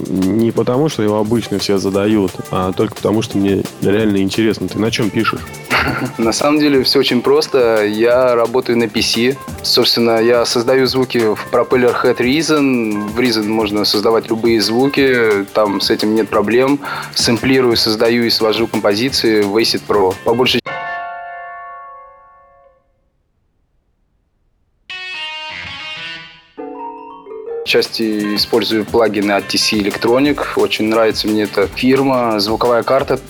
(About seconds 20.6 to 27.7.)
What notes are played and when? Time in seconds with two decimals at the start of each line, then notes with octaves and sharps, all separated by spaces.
20.66 C5 C#5 F5 F#5 A5
24.90 F#4
25.14 D#4
25.50 F2
25.67 C#4
25.80 D#4
25.96 E3
26.57 C#4 D#4 A4 B4 F#5
26.75 A#5 B5
26.98 B5
27.10 C#6
27.26 G4 A4
27.46 A#4 D#5 G5